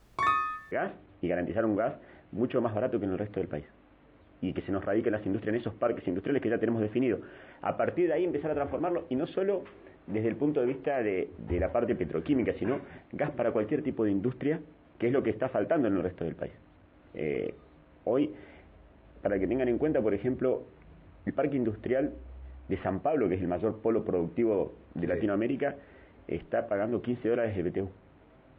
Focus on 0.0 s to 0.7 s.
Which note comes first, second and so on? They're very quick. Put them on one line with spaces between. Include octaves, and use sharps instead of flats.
C#6 A6 D#6